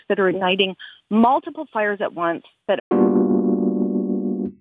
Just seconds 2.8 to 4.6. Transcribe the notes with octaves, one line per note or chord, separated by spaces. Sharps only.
G3 A#3 B3 D4 F4 F#4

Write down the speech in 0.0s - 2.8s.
that are igniting multiple fires at once that